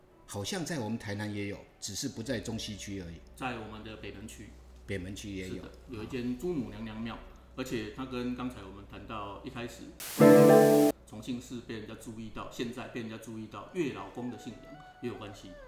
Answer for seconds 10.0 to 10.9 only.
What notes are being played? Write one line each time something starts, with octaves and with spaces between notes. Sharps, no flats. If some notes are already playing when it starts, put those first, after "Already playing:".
D3 A3 E4 B4 E5
D4 A4 E5 G5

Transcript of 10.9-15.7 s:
重庆市被人家注意到，现在被人家注意到月老公的信仰也有关系。